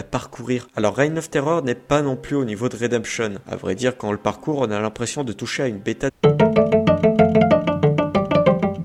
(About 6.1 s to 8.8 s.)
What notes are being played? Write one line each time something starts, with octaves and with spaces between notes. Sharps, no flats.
D3 A4
A3 A#4
A3 D5
A3
D4 D#5
A3
A3 F5
A3
F5
D4 D#5
D4
D3
D4
G3 D5
D4 D5
G3 C5
G3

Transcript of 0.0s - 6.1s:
parcourir. Alors Reign of Terror n'est pas non plus au niveau de Redemption. À vrai dire, quand on le parcourt, on a l'impression de toucher à une bêta